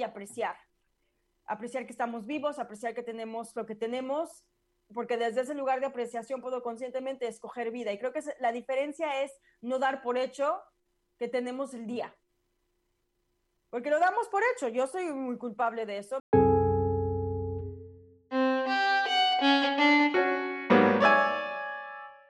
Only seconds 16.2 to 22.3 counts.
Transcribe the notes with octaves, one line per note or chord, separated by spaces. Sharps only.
C2 F#2 C4 G#4 A4 G#5
C4
G4
F#5
C#4
D4
C#4 F#4
G#2 F#3 G3 A#3 B3
C#5 D5 E5 G#5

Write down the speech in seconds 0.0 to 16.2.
apreciar. Apreciar que estamos vivos, apreciar que tenemos lo que tenemos, porque desde ese lugar de apreciación puedo conscientemente escoger vida. Y creo que la diferencia es no dar por hecho que tenemos el día. Porque lo damos por hecho. Yo soy muy culpable de eso.